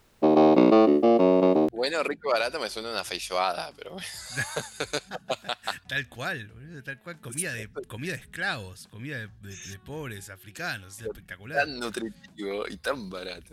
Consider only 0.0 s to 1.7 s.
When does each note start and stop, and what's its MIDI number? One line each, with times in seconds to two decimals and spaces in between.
0.22 0.33 39
0.35 0.53 39
0.56 0.69 35
0.71 0.86 45
0.87 0.97 38
1.03 1.14 46
1.19 1.36 42
1.41 1.50 42
1.54 1.65 39